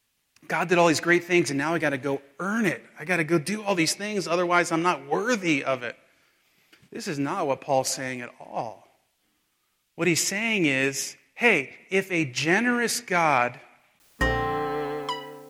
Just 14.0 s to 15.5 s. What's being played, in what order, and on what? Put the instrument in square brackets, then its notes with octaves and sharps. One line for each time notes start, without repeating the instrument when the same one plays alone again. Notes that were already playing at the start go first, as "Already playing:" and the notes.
[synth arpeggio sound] A#1 [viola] D3 [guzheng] C4 [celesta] A#6
[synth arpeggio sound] B5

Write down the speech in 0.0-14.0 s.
God did all these great things and now I got to go earn it. I got to go do all these things, otherwise, I'm not worthy of it. This is not what Paul's saying at all. What he's saying is hey, if a generous God